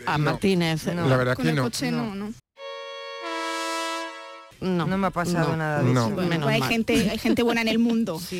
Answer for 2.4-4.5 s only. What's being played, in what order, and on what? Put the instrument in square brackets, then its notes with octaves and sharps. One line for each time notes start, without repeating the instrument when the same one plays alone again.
[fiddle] A#4 C#5
[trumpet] E4